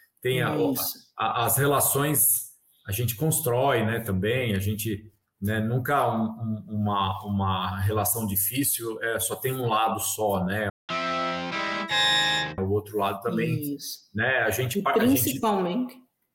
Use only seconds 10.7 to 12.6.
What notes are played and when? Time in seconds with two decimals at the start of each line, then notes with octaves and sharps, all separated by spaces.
10.90 F3 C4 E5
11.52 G3 G#3 E4
11.91 D#2 C5 G#5 A6 A#6